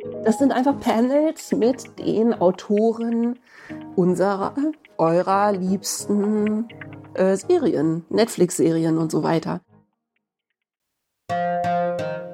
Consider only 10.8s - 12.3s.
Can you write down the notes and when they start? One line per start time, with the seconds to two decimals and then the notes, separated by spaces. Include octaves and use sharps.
11.30 F3
11.64 F3
11.99 D#3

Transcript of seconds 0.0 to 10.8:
Das sind einfach Panels mit den Autoren unserer, eurer liebsten äh, Serien, Netflix-Serien und so weiter.